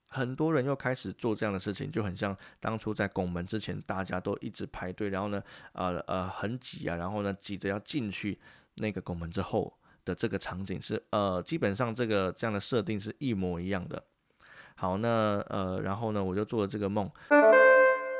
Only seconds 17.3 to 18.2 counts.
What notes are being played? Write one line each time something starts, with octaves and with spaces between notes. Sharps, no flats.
D4
A3
C5